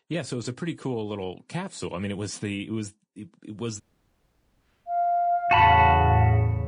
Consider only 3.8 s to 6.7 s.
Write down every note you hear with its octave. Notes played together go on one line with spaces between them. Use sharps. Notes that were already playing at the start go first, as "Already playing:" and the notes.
F5
E2 A2 C#3 F#4 A5 B5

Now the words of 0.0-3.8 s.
Yeah, so it was a pretty cool little capsule. I mean, it was the it was it, it was